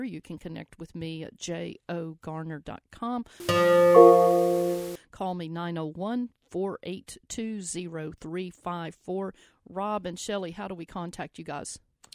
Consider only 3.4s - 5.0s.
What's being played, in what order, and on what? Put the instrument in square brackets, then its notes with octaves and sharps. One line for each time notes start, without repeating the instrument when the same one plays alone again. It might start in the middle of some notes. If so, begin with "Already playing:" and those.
Already playing: [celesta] F4
[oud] F3
[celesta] F4 A#4 F5 C#6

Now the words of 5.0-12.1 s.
Call me 901 482 0354. Rob and Shelley, how do we contact you guys?